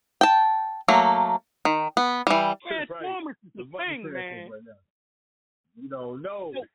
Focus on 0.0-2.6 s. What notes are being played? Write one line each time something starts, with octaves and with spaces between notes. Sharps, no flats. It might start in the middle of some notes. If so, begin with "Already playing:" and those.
G5 A5
F#3 A3 A#3
D#3
B3
E3 G3